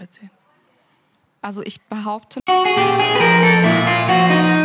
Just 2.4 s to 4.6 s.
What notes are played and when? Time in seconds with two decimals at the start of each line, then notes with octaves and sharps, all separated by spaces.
2.48 F#4
2.65 G#4
2.76 A#2 G4
3.00 G#4
3.16 B4
3.20 F3 A#4
3.43 A4
3.64 A#2 E4
3.87 F4
4.08 F3 F#4
4.30 D#4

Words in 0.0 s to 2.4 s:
بدین Also ich behaupte